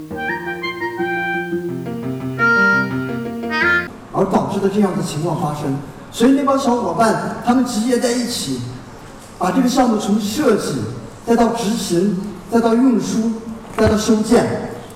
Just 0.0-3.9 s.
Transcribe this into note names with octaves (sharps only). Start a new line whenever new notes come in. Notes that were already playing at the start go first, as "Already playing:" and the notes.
Already playing: D#3
D#2
G5
F3 A#5
F4 G5
A#2 C6
A#2 A#5
F3 G5
F4
F3
F3
C3
A#3
C3
C3
A#3 A#4
G3
C3
C3
A#3
A#3
A#3
D#4
F2 F4